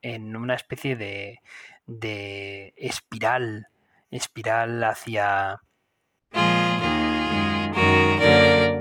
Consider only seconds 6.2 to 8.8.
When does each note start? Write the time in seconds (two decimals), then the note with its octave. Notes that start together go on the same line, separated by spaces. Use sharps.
6.34 A#2 F3 G#3 F4 G#4
6.80 D#2 D#3 A#3 F4 G#4
7.27 F#2 D#3 G#3
7.73 F#2 D#3 G#3 F#4 A#4
8.19 F#2 D3 F#3 A#3 A#4 D5